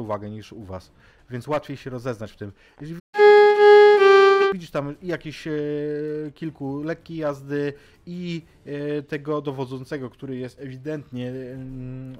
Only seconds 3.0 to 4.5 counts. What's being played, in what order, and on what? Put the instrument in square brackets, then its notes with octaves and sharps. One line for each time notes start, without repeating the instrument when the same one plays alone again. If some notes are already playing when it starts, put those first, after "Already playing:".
[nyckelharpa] G#4
G#4
G4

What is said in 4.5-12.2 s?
widzisz tam jakieś e, kilku lekkiej jazdy i e, tego dowodzącego, który jest ewidentnie mm,